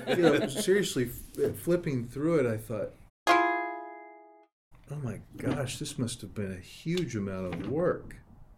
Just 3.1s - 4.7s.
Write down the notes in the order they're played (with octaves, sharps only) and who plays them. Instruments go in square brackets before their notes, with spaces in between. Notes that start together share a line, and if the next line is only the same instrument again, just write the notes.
[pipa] E4 F4 G#4